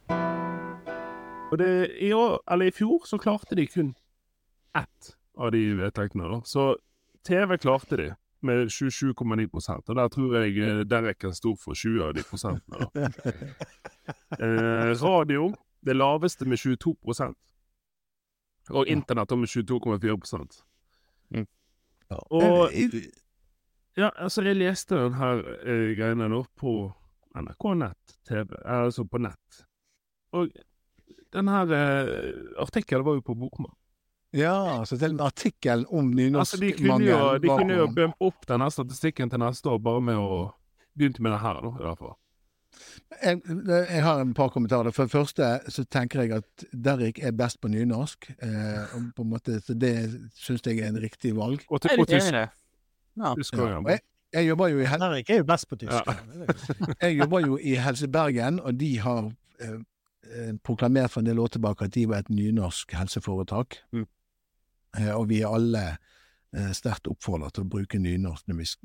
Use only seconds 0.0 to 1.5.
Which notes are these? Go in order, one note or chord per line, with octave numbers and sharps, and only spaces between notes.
B2 F3 G3 B3 E4
B2 G3 B3 E4